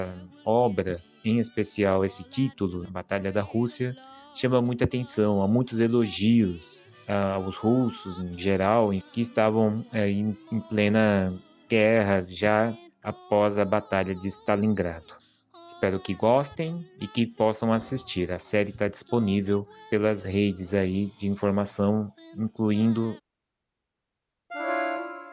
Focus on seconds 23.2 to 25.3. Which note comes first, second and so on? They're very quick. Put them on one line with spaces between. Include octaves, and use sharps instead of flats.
F5 D4 E4 C#5 F4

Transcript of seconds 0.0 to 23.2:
obra em especial esse título, Batalha da Rússia, chama muita atenção, há muitos elogios aos russos em geral, que estavam em, em plena guerra já após a Batalha de Stalingrado. Espero que gostem e que possam assistir. A série está disponível pelas redes aí de informação, incluindo